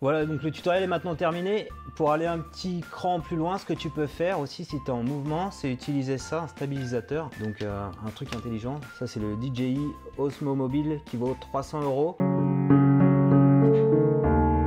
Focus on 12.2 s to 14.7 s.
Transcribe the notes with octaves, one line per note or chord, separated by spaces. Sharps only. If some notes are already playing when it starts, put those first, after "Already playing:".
Already playing: C#3 F#3
C#3
C#3
F#3
C#3
A3
D#3
D#2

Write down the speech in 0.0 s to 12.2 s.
Voilà, donc le tutoriel est maintenant terminé. Pour aller un petit cran plus loin, ce que tu peux faire aussi si tu es en mouvement, c'est utiliser ça, un stabilisateur. Donc euh, un truc intelligent. Ça c'est le DJI Osmo Mobile qui vaut 300 euros.